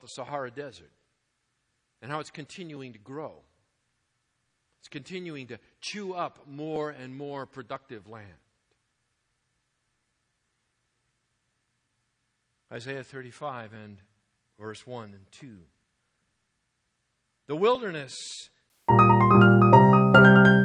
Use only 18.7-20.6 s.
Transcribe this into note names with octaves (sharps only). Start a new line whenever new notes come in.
A#2 G3 A#5
D#6
A#5
C6
A#2 G3 D#6
F6
D#6
C3 G3 A#5
D#6
C3 G3 F6
G6
F6
G6